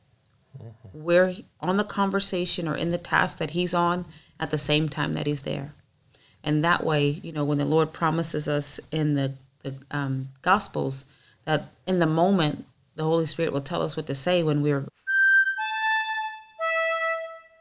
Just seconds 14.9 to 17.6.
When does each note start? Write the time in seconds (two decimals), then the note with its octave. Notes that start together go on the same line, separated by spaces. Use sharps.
15.07 G6
15.58 A5
16.59 E5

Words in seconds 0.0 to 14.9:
Mm-hmm. Where on the conversation or in the task that he's on at the same time that he's there. And that way, you know, when the Lord promises us in the, the um, Gospels that in the moment the Holy Spirit will tell us what to say when we're